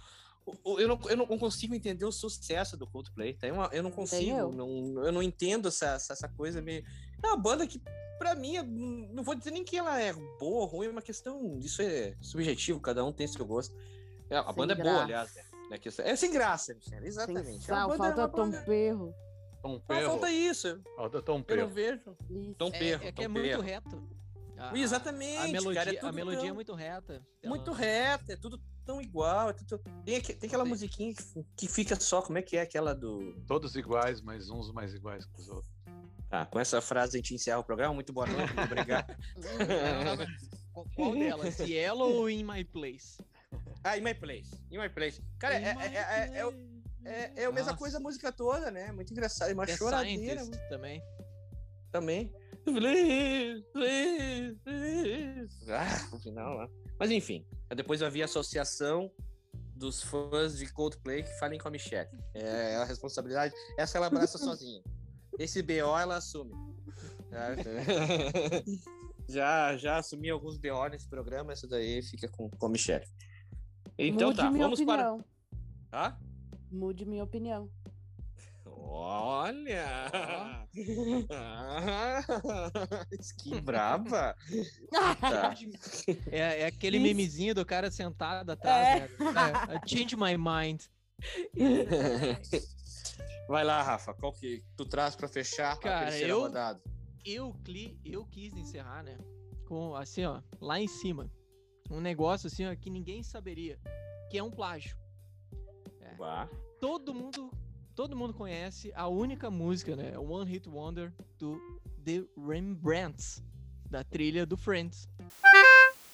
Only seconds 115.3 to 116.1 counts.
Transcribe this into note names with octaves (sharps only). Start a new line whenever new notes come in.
G5
G4
C5